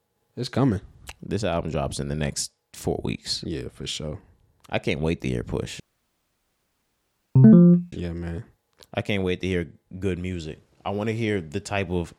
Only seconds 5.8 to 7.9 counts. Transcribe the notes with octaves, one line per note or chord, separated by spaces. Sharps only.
C3
A3
F3